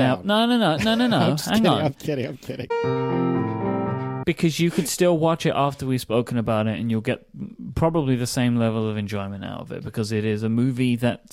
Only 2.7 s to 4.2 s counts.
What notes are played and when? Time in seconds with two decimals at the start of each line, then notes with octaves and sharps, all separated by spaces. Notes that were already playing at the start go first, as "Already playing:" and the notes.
Already playing: A#4 A#5
2.84 C3
3.09 F3 C4
3.35 A2
3.61 G3 C4
3.86 C3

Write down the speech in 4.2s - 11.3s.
because you could still watch it after we've spoken about it and you'll get probably the same level of enjoyment out of it because it is a movie that